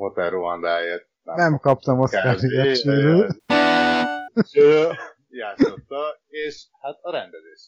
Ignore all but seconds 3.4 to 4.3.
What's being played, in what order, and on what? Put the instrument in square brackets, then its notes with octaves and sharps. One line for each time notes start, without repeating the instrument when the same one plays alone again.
[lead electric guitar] B3 E4 [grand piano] D4 [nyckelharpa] F#5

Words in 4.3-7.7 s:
játszotta, és hát a rendezés